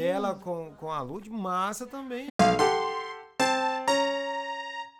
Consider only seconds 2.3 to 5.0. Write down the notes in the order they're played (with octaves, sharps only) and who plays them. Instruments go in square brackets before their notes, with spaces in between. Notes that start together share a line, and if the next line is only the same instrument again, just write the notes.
[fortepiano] B1 [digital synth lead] F5
[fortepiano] G4 A4 F#5 [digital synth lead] C6
[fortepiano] C4 [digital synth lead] A5
[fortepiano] C#4 [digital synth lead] A#5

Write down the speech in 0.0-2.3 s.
dela com, com a Lud, massa também.